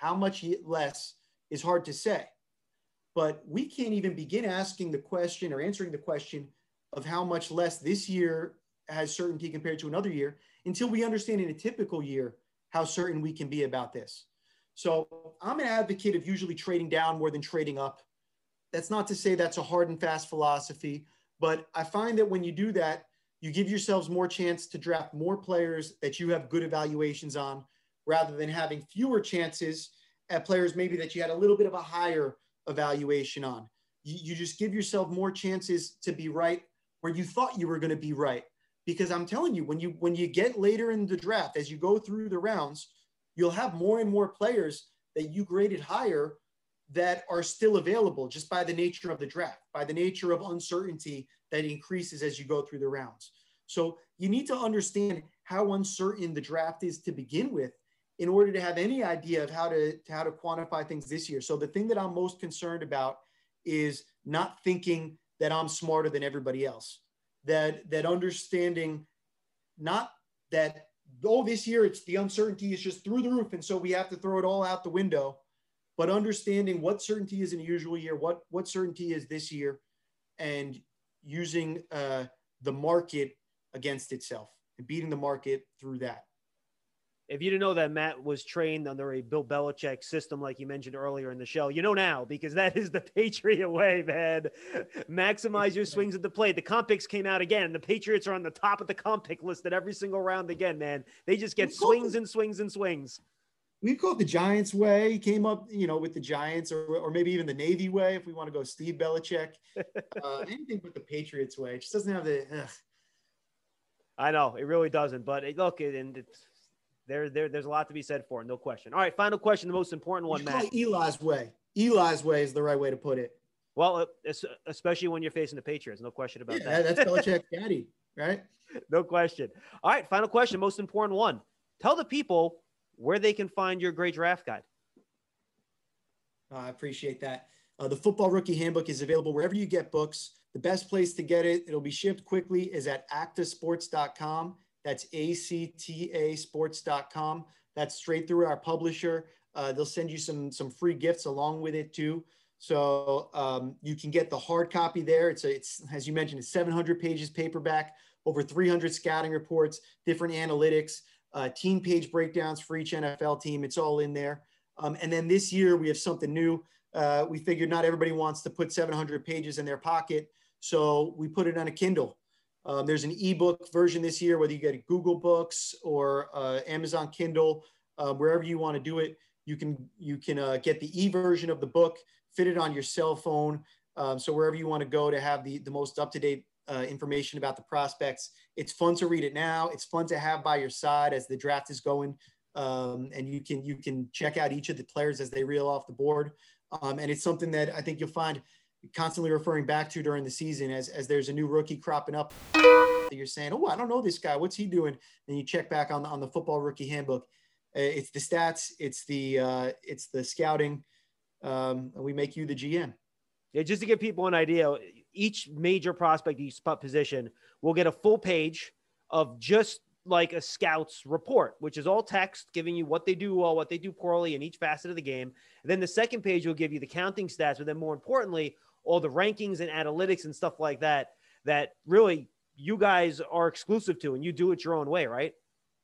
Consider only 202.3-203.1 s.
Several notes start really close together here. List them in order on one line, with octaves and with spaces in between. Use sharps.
D#4 D5 B4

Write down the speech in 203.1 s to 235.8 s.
that you're saying, oh, I don't know this guy. What's he doing? And you check back on the, on the football rookie handbook. Uh, it's the stats. It's the uh, it's the scouting. Um, and we make you the GM. Yeah, just to give people an idea, each major prospect, each spot position will get a full page of just like a scout's report, which is all text giving you what they do well, what they do poorly in each facet of the game. And then the second page will give you the counting stats, but then more importantly, all the rankings and analytics and stuff like that, that really you guys are exclusive to and you do it your own way, right?